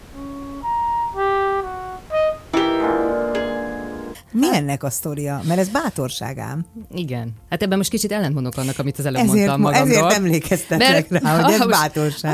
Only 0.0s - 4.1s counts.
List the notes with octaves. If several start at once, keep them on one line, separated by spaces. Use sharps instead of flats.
C#4
A#5
G4
F#4
D#5
D#3 E3 E4 G4
A#2 D3 G#3
G#4